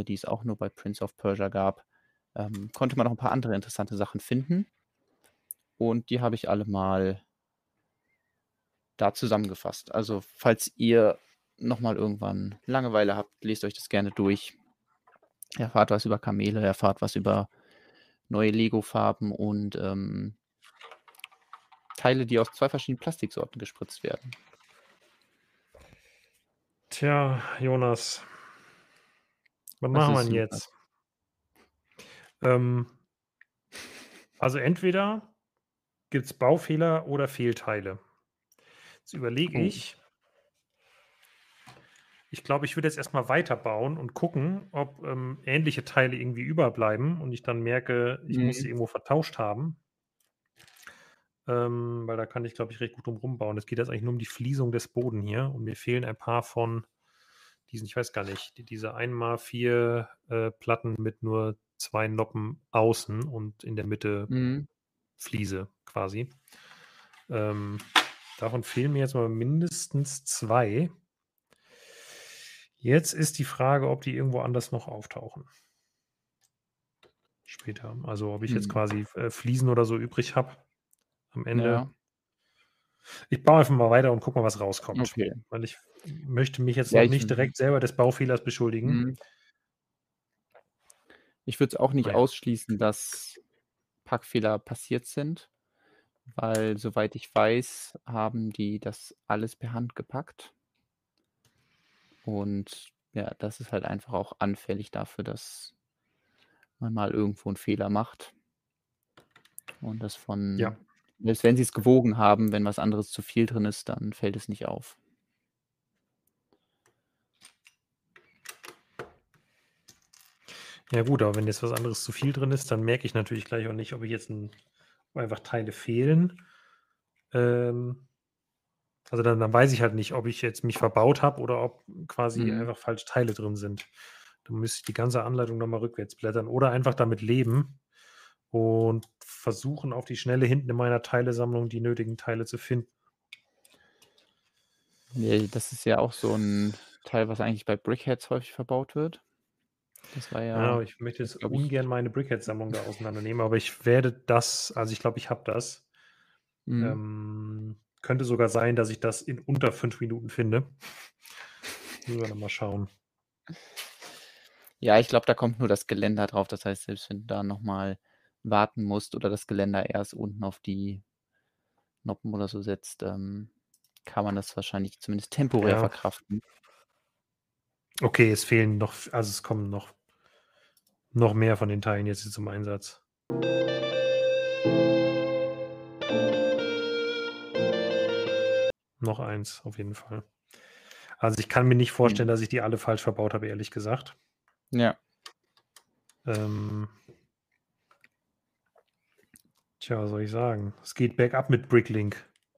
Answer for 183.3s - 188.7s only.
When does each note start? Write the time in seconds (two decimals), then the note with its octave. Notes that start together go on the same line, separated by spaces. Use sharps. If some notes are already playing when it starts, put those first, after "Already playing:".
Already playing: C3 E3 A#3 F4
183.43 C5
183.68 D5
183.83 D5
183.93 C5
184.65 C3 E3 A3
186.03 D5
186.10 A#2 A3 D4 F4 A4 C5
186.33 C5
186.59 A#4
187.55 A2 F3 A#3 C5
187.73 D5
187.91 C5
188.09 A#4
188.27 C5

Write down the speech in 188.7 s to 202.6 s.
Noch eins, auf jeden Fall. Also ich kann mir nicht vorstellen, Mhm. dass ich die alle falsch verbaut habe, ehrlich gesagt. Ja. Ähm, tja, was soll ich sagen? Es geht bergab mit Bricklink.